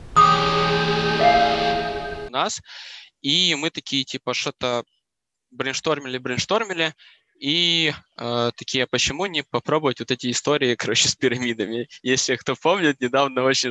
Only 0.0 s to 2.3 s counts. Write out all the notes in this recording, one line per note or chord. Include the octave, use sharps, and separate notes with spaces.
E3 G4 G#4 D6 D#6 G6
D5 E5 F5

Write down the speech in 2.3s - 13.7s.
нас. И мы такие, типа, что-то брейнштормили, брейнштормили, и э, такие, почему не попробовать вот эти истории, короче, с пирамидами? Если кто помнит, недавно очень